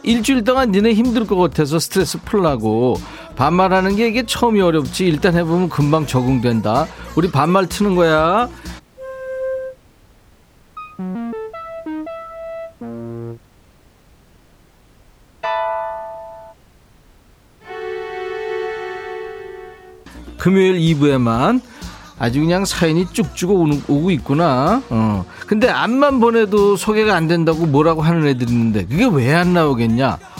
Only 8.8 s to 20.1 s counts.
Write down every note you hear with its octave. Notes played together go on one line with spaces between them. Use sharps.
C5
D#6
F#3
A#3
A4
E5
D#4
E5
A#2
E5 F#5 A5 B5 D6 D#6
F#4 G4 A4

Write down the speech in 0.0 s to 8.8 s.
일주일 동안 니네 힘들 것 같아서 스트레스 풀라고. 반말하는 게 이게 처음이 어렵지. 일단 해보면 금방 적응된다. 우리 반말 트는 거야.